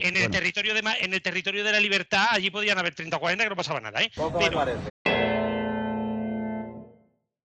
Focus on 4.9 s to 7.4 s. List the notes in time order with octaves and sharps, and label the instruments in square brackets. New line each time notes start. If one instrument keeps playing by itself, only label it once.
[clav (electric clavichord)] A#1 E2 E5 [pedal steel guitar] A3 F4